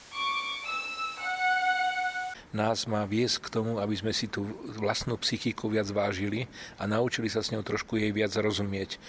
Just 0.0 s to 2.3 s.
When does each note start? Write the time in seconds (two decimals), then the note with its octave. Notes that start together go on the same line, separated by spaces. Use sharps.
0.13 C#6 D6
0.65 E6
1.18 F#5